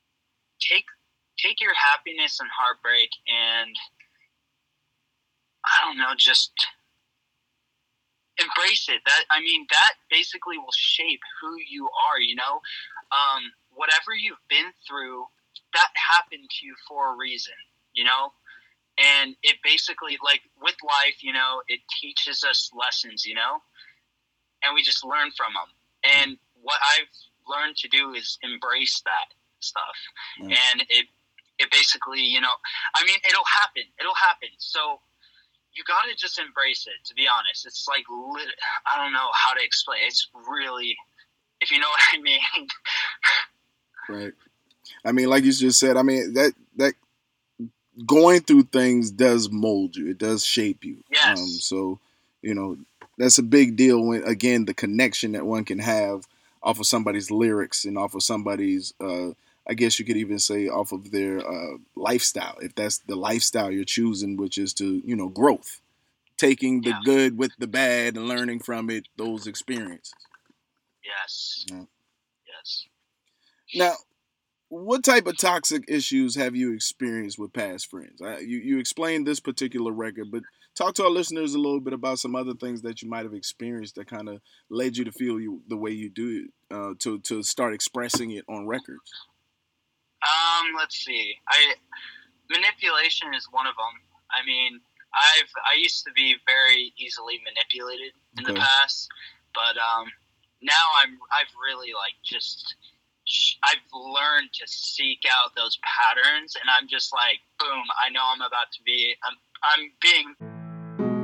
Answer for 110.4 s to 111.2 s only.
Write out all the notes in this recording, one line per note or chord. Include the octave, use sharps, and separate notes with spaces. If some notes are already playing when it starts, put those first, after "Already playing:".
Already playing: A2 E3 A3
B2 G#3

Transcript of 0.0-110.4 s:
take take your happiness and heartbreak and I don't know, just embrace it. That I mean, that basically will shape who you are. You know, um, whatever you've been through, that happened to you for a reason. You know, and it basically like with life you know it teaches us lessons you know? And we just learn from them and what i've learned to do is embrace that stuff. Mm. and it it basically you know i mean it'll happen. It'll happen. So you got to just embrace it to be honest. It's like lit- i don't know how to explain. It's really if you know what i mean. Right. I mean like you just said i mean that that going through things does mold you. It does shape you. Yes. Um, so, you know, that's a big deal when again the connection that one can have off of somebody's lyrics and off of somebody's uh, I guess you could even say off of their uh, lifestyle, if that's the lifestyle you're choosing, which is to, you know, growth, taking the yeah. good with the bad and learning from it, those experiences. Yes. Yeah. Yes. Now, what type of toxic issues have you experienced with past friends? I, you you explained this particular record, but talk to our listeners a little bit about some other things that you might have experienced that kind of led you to feel you the way you do uh, to to start expressing it on records. Um, let's see. I manipulation is one of them. I mean, I've I used to be very easily manipulated in okay. the past, but um, now I'm I've really like just I've learned to seek out those patterns, and I'm just like, boom! I know I'm about to be. I'm. I'm being.